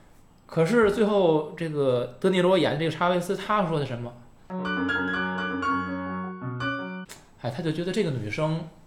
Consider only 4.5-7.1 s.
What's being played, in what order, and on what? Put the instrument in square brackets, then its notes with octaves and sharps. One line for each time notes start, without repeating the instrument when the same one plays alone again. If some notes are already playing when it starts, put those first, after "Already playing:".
Already playing: [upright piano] F#3
D3
[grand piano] D6 F#6
[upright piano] F#2
[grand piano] F6 G#6
[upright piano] F#2
[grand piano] G#6
[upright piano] F#3 [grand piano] D6 F#6
[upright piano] D3
[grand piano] D6 F#6
[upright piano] F#2
[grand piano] C#6 F6
[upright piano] F#2
C#4
F#3
F#4
B2
[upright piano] C#4 [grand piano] D6 F#6
[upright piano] F#3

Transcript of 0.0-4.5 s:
可是最后，这个德尼罗演的这个查韦斯，他说的什么？